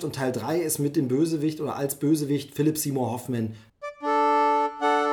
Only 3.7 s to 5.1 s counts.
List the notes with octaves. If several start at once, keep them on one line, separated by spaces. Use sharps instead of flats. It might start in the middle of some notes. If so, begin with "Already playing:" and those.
D5
D4 A4
D4 A4 F#5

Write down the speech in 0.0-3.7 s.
Und Teil 3 ist mit dem Bösewicht oder als Bösewicht Philip Seymour Hoffman.